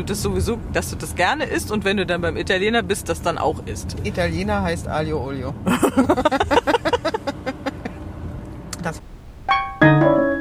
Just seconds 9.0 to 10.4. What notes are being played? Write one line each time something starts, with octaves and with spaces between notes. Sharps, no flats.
G5 C#6
D3 D#4 D#5 G#6
C#4 E4 D5
C#4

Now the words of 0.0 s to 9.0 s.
das sowieso, dass du das gerne isst und wenn du dann beim Italiener bist, das dann auch isst. Italiener heißt Aglio Olio. Das